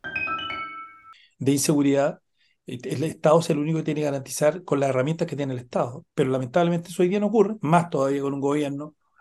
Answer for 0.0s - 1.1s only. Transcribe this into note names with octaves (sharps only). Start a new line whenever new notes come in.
G6
D#7
E6
F#7
C#7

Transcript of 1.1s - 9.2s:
de inseguridad, eh, el Estado es el único que tiene que garantizar con las herramientas que tiene el Estado. Pero lamentablemente eso hoy día no ocurre, más todavía con un gobierno